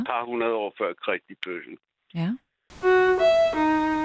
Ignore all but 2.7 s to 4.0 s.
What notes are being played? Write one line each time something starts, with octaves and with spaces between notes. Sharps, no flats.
F#4
E5
D#4